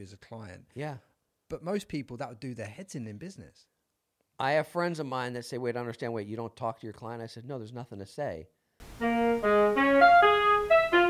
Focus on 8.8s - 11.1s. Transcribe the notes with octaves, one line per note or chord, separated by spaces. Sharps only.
A#3
G#3
C#4
F5
G#4
E5
F4